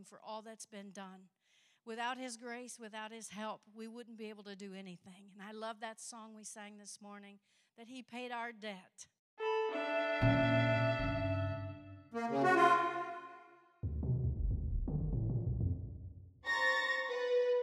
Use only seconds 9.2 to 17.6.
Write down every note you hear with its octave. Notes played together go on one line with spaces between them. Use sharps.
A4 B5
D4 E5
A#2 C#3
G2 C#3
A#3
C#3
F#4
F4
D2
B2
C#2
F#1
D2
D1
D3
G1
A2
A#2
B1
F2
C5 A#5 C#6 A6 A#6
B4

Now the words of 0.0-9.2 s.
for all that's been done. Without His grace, without His help, we wouldn't be able to do anything. And I love that song we sang this morning that He paid our debt.